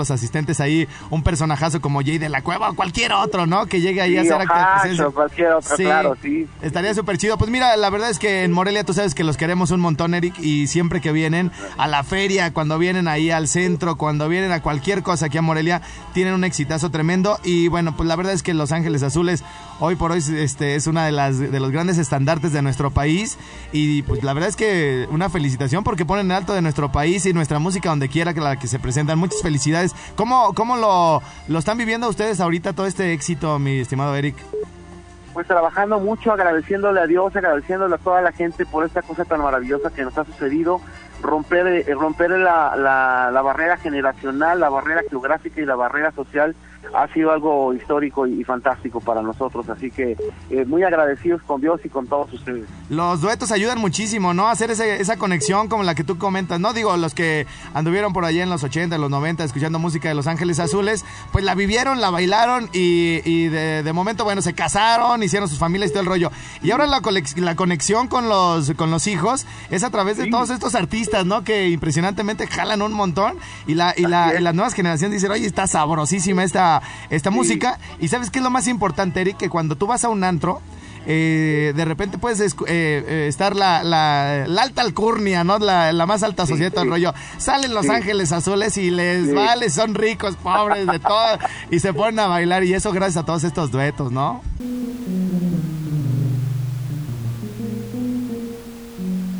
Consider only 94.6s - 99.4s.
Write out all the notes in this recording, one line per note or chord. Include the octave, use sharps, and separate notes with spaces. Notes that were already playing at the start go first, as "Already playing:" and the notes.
Already playing: A#3 B3
A#3
F#3
F3
D#3
D3
B2
D3
D3
A#2
A#2
G#3
A#3
B3
A#3
F#3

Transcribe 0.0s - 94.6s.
los asistentes ahí, un personajazo como Jay de la Cueva o cualquier otro, ¿no? Que llegue ahí a hacer acto de cualquier otro, claro, sí. Estaría súper chido. Pues mira, la verdad es que en Morelia tú sabes que los queremos un montón, Eric, y siempre que vienen a la feria, cuando vienen ahí al centro, cuando vienen a cualquier cosa aquí a Morelia, tienen un exitazo tremendo. Y bueno, pues la verdad es que Los Ángeles Azules hoy por hoy este, es una de las de los grandes estandartes de nuestro país. Y pues la verdad es que una felicitación porque ponen en alto de nuestro país y nuestra música donde quiera que la que se presentan. Muchas felicidades. ¿Cómo, cómo lo, lo están viviendo ustedes ahorita todo este éxito, mi estimado Eric? pues trabajando mucho, agradeciéndole a Dios, agradeciéndole a toda la gente por esta cosa tan maravillosa que nos ha sucedido, romper, eh, romper la, la, la barrera generacional, la barrera geográfica y la barrera social ha sido algo histórico y, fantástico para nosotros, así que eh, muy agradecidos con Dios y con todos ustedes. Los duetos ayudan muchísimo, ¿no? Hacer ese, esa conexión como la que tú comentas, ¿no? Digo, los que anduvieron por allá en los 80, en los 90, escuchando música de Los Ángeles Azules, pues la vivieron, la bailaron y, y de, de, momento, bueno, se casaron, hicieron sus familias y todo el rollo. Y ahora la, la conexión con los, con los hijos es a través de todos estos artistas, ¿no? Que impresionantemente jalan un montón y, la, y, la, y las nuevas generaciones dicen, oye, está sabrosísima esta esta, música. Y sabes qué es lo más importante, Eric, que cuando tú vas a un antro, eh, de repente puedes eh, eh, estar la, la, alta alcurnia, ¿no? La, la más alta sociedad, el rollo. Salen los ángeles azules y les vale, son ricos, pobres, de todo, y se ponen a bailar, y eso gracias a todos estos duetos, ¿no?